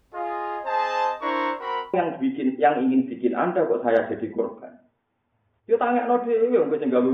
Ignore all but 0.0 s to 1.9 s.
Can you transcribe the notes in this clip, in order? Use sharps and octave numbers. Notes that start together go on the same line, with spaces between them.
F4 G#4 D#5
C4 G#4 C5 D#5 A5
D4 E4 A#4 C5 A#5 C#6
C4 F#4 A#4 B5